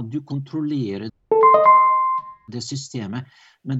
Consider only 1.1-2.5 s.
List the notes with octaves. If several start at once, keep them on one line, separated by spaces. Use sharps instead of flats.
A4
C6
D#5
C6